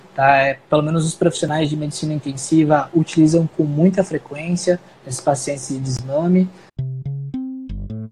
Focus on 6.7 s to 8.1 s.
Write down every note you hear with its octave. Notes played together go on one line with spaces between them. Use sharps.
C3
C#3
C4
G1
A2